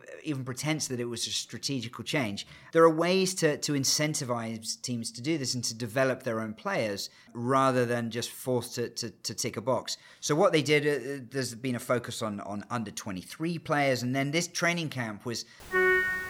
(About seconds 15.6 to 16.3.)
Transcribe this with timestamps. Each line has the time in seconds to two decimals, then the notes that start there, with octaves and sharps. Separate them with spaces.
15.72 F#3 F#4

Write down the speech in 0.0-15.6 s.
even pretense that it was a strategical change. There are ways to to incentivize teams to do this and to develop their own players rather than just forced to, to, to tick a box. So what they did, uh, there's been a focus on on under 23 players, and then this training camp was